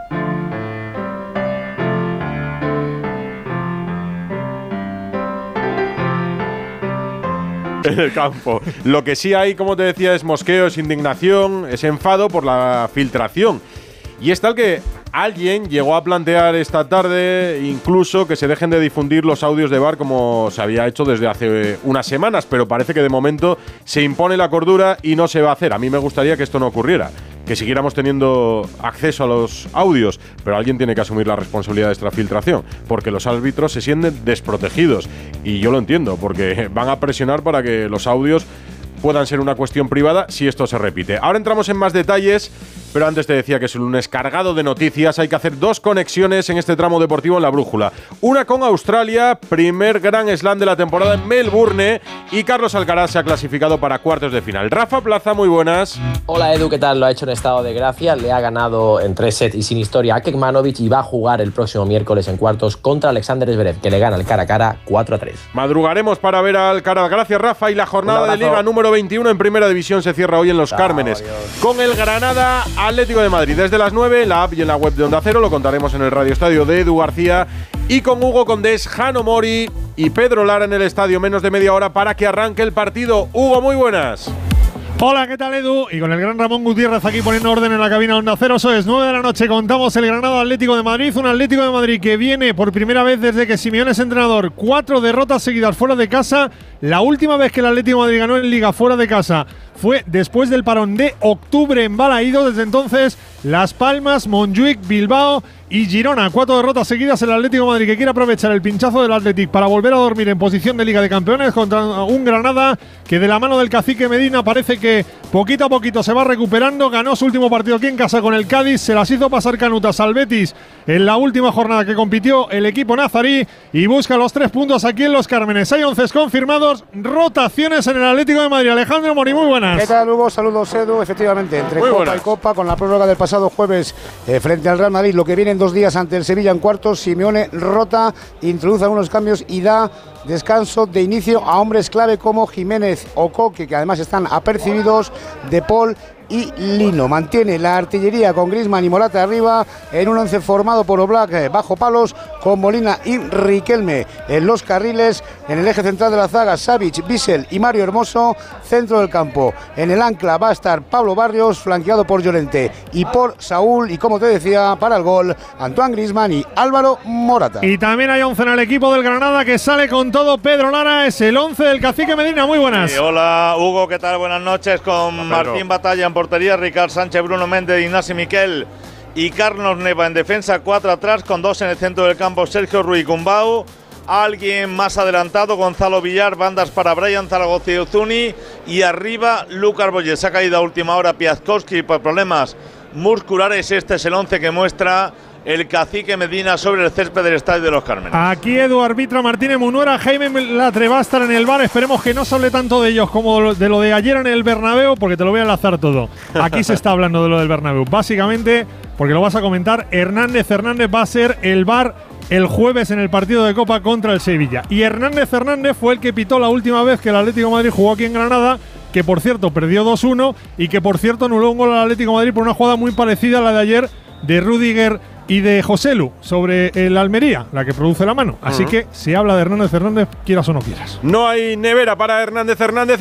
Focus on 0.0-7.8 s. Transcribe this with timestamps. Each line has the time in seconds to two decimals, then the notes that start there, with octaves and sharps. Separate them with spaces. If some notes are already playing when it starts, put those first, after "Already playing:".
Already playing: F5
0.11 D3 F3 A3
0.51 A2
0.94 G3 C4
1.35 C2 D5
1.78 C3 F3 A3
2.20 D2
2.61 D3 A3 C4
3.03 C2 A4
3.46 C3 F3
3.87 F2
4.30 C3 G3
4.71 G2
5.13 G3 C4
5.55 C2 A4
5.63 G4
5.70 F4
5.77 G4
5.97 C3 F3 C4
6.39 C2 A4
6.82 C3 G3
7.23 F2 C5
7.64 F3 C4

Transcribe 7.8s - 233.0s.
en el campo. Lo que sí hay, como te decía, es mosqueo, es indignación, es enfado por la filtración. Y es tal que alguien llegó a plantear esta tarde incluso que se dejen de difundir los audios de bar como se había hecho desde hace unas semanas, pero parece que de momento se impone la cordura y no se va a hacer. A mí me gustaría que esto no ocurriera, que siguiéramos teniendo acceso a los audios, pero alguien tiene que asumir la responsabilidad de esta filtración, porque los árbitros se sienten desprotegidos. Y yo lo entiendo, porque van a presionar para que los audios puedan ser una cuestión privada si esto se repite. Ahora entramos en más detalles, pero antes te decía que es un lunes cargado de noticias. Hay que hacer dos conexiones en este tramo deportivo en la brújula. Una con Australia, primer gran slam de la temporada en Melbourne, y Carlos Alcaraz se ha clasificado para cuartos de final. Rafa Plaza, muy buenas. Hola Edu, ¿qué tal? Lo ha hecho en estado de gracia, le ha ganado en tres sets y sin historia a Kekmanovic y va a jugar el próximo miércoles en cuartos contra Alexander Zverev, que le gana el cara a cara 4 a 3. Madrugaremos para ver al Alcaraz. Gracias, Rafa. Y la jornada de. Liga número 21 en Primera División se cierra hoy en Los Cármenes. Con el Granada Atlético de Madrid. Desde las 9, la app y en la web de Onda Cero. Lo contaremos en el Radio Estadio de Edu García. Y con Hugo Condés, Jano Mori y Pedro Lara en el estadio. Menos de media hora para que arranque el partido. Hugo, muy buenas. Hola, ¿qué tal Edu? Y con el gran Ramón Gutiérrez aquí poniendo orden en la cabina Onda Cero. Eso es 9 de la noche. Contamos el Granada Atlético de Madrid. Un Atlético de Madrid que viene por primera vez desde que Simeone es entrenador. Cuatro derrotas seguidas fuera de casa. La última vez que el Atlético de Madrid ganó en Liga fuera de casa fue después del parón de octubre en Balaído. Desde entonces, Las Palmas, Montjuic, Bilbao y Girona. Cuatro derrotas seguidas. El Atlético de Madrid que quiere aprovechar el pinchazo del Atlético para volver a dormir en posición de Liga de Campeones contra un Granada que de la mano del cacique Medina parece que poquito a poquito se va recuperando. Ganó su último partido aquí en casa con el Cádiz. Se las hizo pasar canutas al Betis en la última jornada que compitió el equipo nazarí y busca los tres puntos aquí en Los Cármenes. Hay once confirmados. Rotaciones en el Atlético de Madrid. Alejandro Mori, muy buenas. ¿Qué tal, Hugo? Saludos, Edu. Efectivamente, entre Muy Copa buenas. y Copa, con la prórroga del pasado jueves eh, frente al Real Madrid, lo que viene en dos días ante el Sevilla en cuartos, Simeone rota, introduce algunos cambios y da descanso de inicio a hombres clave como Jiménez o Coque, que además están apercibidos, De Paul y Lino. Mantiene la artillería con Grisman y Morata arriba en un once formado por Oblak eh, bajo palos con Molina y Riquelme en los carriles. En el eje central de la zaga, Savic, Bissell y Mario Hermoso. Centro del campo. En el ancla va a estar Pablo Barrios, flanqueado por Llorente y por Saúl. Y como te decía, para el gol, Antoine Grisman y Álvaro Morata. Y también hay 11 en el equipo del Granada que sale con todo. Pedro Lara es el 11 del cacique Medina. Muy buenas. Sí, hola Hugo, ¿qué tal? Buenas noches con. Martín Batalla en portería, Ricard Sánchez, Bruno Méndez, Ignasi Miquel y Carlos Neva en defensa, cuatro atrás con dos en el centro del campo, Sergio Ruiz Gumbau. Alguien más adelantado, Gonzalo Villar, bandas para Brian Zaragoza y Ozuni. Y arriba, Lucas Boyes. Ha caído a última hora Piazkowski por problemas musculares. Este es el 11 que muestra el cacique Medina sobre el césped del Estadio de los Cármenes. Aquí Edu arbitra Martínez Munuera, Jaime Latre va en el bar. Esperemos que no se hable tanto de ellos como de lo de ayer en el Bernabéu, porque te lo voy a enlazar todo. Aquí se está hablando de lo del Bernabéu. Básicamente, porque lo vas a comentar, Hernández Hernández va a ser el bar el jueves en el partido de Copa contra el Sevilla. Y Hernández Hernández fue el que pitó la última vez que el Atlético Madrid jugó aquí en Granada, que por cierto perdió 2-1 y que por cierto anuló un gol al Atlético Madrid por una jugada muy parecida a la de ayer de Rudiger y de Joselu sobre el Almería, la que produce la mano. Así que se habla de Hernández Hernández, quieras o no quieras. No hay nevera para Hernández Hernández.